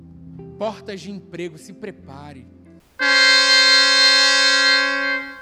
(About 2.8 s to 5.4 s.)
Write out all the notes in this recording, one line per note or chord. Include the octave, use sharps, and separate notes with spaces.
C#4 C5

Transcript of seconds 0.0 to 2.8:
Portas de emprego, se prepare.